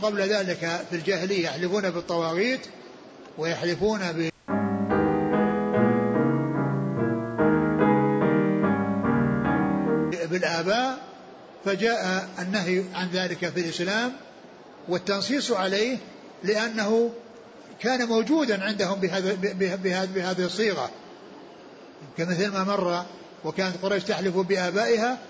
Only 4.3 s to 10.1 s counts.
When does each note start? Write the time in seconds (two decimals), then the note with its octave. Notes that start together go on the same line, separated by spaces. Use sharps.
4.48 G#2 G3 C#4
4.90 E2 D#3 G#3 B3 G4
5.31 E3 G#3 B3
5.73 A#2 G#3 B3
6.14 C#3 E3 A#3 D#4
6.55 C#3 E3 G3
6.97 A#2 A#3 E4
7.38 D#2 D#3 G#3 D#4 A#4
7.79 C#3 G#3 D#4 G#4 B4
8.21 D#3 G3 A#3
8.62 G#2 G3 C#4
9.03 D#2 C#3 G3 A#3
9.44 E2 D#3 G3 C#4 G4
9.86 D#3 A#3